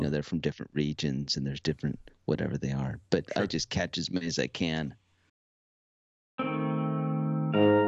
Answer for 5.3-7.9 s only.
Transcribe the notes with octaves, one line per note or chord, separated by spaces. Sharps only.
D#3 A3 C4
G#2 F5 A#5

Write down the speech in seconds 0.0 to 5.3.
You know, they're from different regions and there's different whatever they are. But I just catch as many as I can.